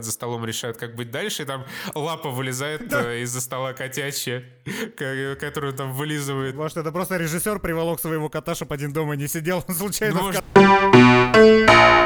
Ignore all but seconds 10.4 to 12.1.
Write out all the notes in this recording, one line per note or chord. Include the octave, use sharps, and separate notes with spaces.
G3
B2
A3
A#1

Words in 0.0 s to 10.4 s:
за столом, решают, как быть дальше, и там лапа вылезает да. Э, из-за стола котячья, которую там вылизывает. Может, это просто режиссер приволок своего кота, чтобы один дома не сидел, он случайно Может